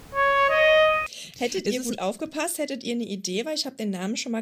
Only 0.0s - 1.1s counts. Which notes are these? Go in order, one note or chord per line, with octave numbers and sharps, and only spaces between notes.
C#5
D#5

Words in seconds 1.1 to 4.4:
Hättet ihr gut aufgepasst, hättet ihr eine Idee, weil ich habe den Namen schon mal